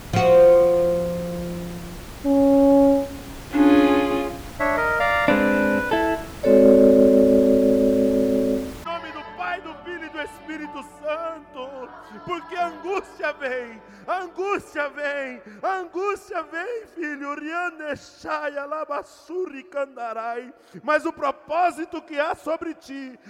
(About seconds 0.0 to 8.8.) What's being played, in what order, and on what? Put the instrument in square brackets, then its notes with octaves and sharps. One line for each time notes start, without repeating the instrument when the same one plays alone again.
[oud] F3 F#4
[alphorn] C#4
[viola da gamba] C#4 F4 G#4 [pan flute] D4
[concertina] D4 C#5 E5
A#4 D#5
D5 F5 A#5
[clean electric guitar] G#3 C4 D4 [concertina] B4
[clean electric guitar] E4 A4
[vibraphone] G#3 C4 F#4 A4 C#5 D5